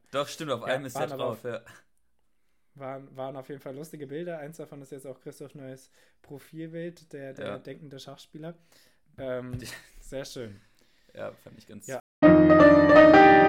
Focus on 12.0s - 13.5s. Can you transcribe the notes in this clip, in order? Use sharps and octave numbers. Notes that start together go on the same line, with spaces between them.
F2 D#3 D#4 D#5
D#5
D4 D5
D5
D#4 D#5
G4 G5